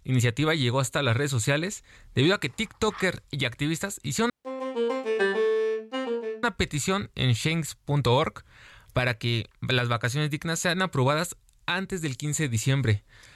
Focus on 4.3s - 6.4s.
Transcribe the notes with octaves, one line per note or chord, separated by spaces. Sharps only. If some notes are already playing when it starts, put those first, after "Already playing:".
C4
C4
A#3
C4
A3
G3
A3
C4
A#3
A3